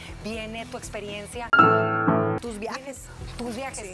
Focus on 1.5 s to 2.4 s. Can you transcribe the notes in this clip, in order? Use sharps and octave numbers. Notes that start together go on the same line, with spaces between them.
F6
A2 E3 A3 E6
A2 E3 A3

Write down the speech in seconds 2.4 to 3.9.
Tus viajes. tus viajes.